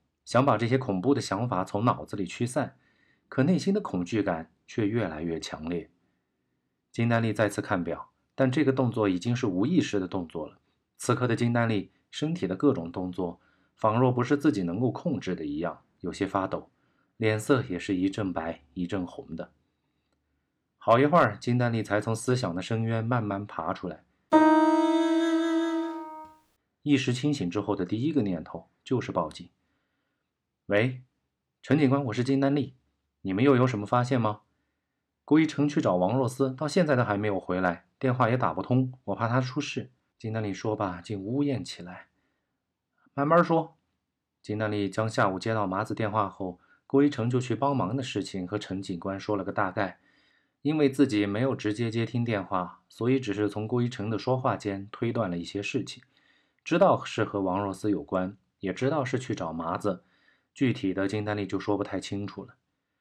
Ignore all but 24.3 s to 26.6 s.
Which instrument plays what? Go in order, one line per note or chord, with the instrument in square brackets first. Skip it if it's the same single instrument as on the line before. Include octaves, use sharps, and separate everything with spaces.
[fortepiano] D#4 [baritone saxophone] E4